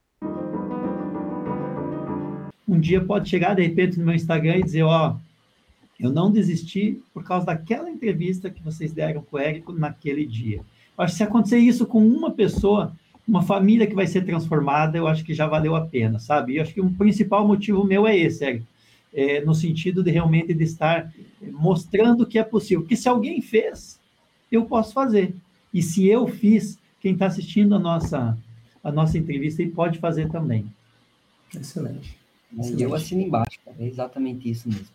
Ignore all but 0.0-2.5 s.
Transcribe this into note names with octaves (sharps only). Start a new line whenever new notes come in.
F2 D#3 G3 D#4
C4
F2 D#3 G3 B3
B3
F2 D#3 G3 C4
D4
F2 D#3 G3 D4
B3
F2 D3 G3 B3
C4
F2 D3 G3 D4
D#4
F2 D3 G3 D4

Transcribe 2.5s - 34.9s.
um dia pode chegar de repente no meu Instagram e dizer, ó, oh, eu não desisti por causa daquela entrevista que vocês deram com o Érico naquele dia. Eu acho que se acontecer isso com uma pessoa, uma família que vai ser transformada, eu acho que já valeu a pena, sabe? E eu acho que o principal motivo meu é esse, Érico é, no sentido de realmente de estar mostrando que é possível. Porque se alguém fez, eu posso fazer. E se eu fiz, quem está assistindo a nossa, a nossa entrevista aí pode fazer também. Excelente. Excelente. Eu assino embaixo, é exatamente isso mesmo.